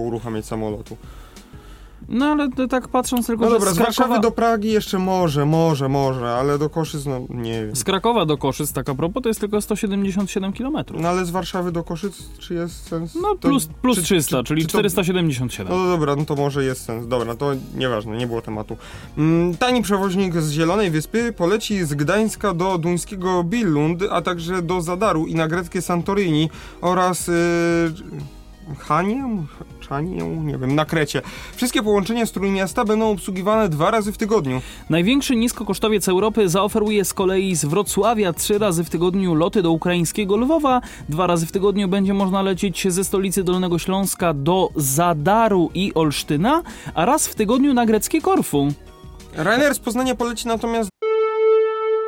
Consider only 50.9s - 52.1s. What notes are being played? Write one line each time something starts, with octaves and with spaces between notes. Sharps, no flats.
A4